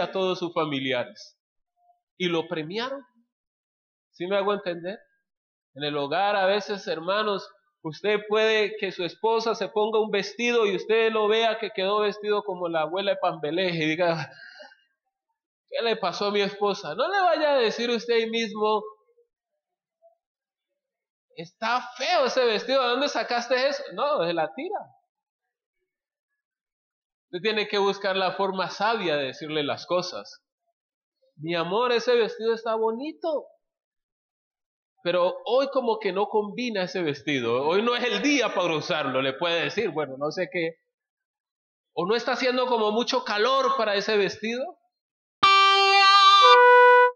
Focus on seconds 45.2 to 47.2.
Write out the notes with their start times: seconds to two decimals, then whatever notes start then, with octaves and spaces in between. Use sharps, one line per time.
45.43 G4
46.44 B4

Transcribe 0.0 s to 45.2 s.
a todos sus familiares. Y lo premiaron. ¿Sí me hago entender? En el hogar a veces, hermanos, usted puede que su esposa se ponga un vestido y usted lo vea que quedó vestido como la abuela de Pambeleje y diga, ¿qué le pasó a mi esposa? No le vaya a decir usted mismo, está feo ese vestido, ¿de dónde sacaste eso? No, de la tira. Usted tiene que buscar la forma sabia de decirle las cosas. Mi amor, ese vestido está bonito. Pero hoy como que no combina ese vestido. Hoy no es el día para usarlo, le puede decir. Bueno, no sé qué. O no está haciendo como mucho calor para ese vestido.